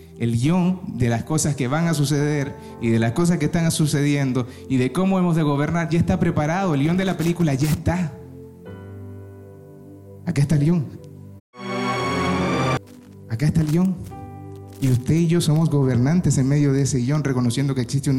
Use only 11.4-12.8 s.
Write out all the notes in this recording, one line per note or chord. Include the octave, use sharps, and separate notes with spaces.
B2 G3 C#6
F2 C#3 F#3 C#6
E2 C3 D#3 D6